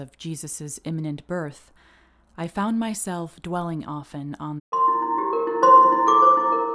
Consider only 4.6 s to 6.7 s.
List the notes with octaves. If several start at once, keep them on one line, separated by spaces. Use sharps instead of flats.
A#4 C6
E4
E4
G4
A#4
E4
C5 C6
E4
E4
A4 D6
C5
E4
A#4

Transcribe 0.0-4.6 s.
of Jesus' imminent birth, I found myself dwelling often on